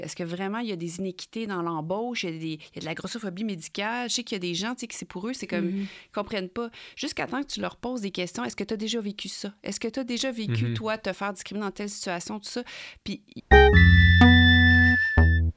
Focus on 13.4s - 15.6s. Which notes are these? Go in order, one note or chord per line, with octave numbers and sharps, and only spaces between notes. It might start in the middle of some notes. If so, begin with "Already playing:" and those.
C#2 G#4 G5 A#6
F2 A6 B6
B3
E2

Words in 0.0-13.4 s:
Est-ce que vraiment il y a des inéquités dans l'embauche? Il, y a de la grossophobie médicale? Je sais qu'il y a des gens, tu sais, qui c'est pour eux, c'est comme, mm-hmm. ils comprennent pas. Jusqu'à temps que tu leur poses des questions, est-ce que tu as déjà vécu ça? Est-ce que tu as déjà vécu, mm-hmm. toi, te faire discriminer dans telle situation, tout ça? Puis